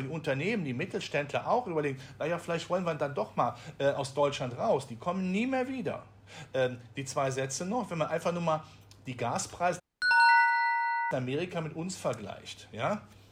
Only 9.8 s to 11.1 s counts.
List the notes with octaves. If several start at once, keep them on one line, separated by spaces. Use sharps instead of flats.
F#6
A#5
F#6
B6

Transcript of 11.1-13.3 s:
in Amerika mit uns vergleicht, ja,